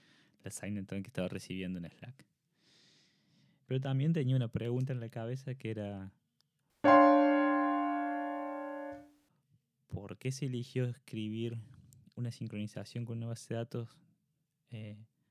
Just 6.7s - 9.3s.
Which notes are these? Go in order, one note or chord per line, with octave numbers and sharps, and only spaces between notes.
D4 C#5 F5 G5 C6